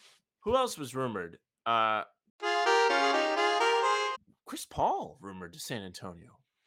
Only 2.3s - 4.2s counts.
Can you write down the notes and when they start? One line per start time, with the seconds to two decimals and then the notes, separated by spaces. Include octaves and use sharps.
2.42 F4 G#4
2.66 G4 A#4
2.89 C#4 F4
3.02 G#4
3.13 D#4 G4
3.36 F4 G#4
3.60 G4 A#4
3.82 G#4 C5